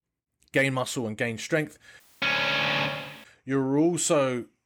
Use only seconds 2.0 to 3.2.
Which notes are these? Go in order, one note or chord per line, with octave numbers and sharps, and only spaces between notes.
D2 C#4